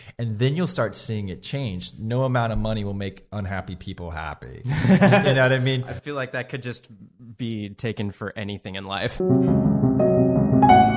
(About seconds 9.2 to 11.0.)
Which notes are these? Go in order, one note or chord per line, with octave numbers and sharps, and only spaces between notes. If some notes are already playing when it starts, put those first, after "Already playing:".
Already playing: F#3
C3
C#2
C#2
C3
F#3 D#5
C3
C#2
C3
G#5
A1 F#5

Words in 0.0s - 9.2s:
And then you'll start seeing it change. No amount of money will make unhappy people happy. you know what I mean? I feel like that could just be taken for anything in life.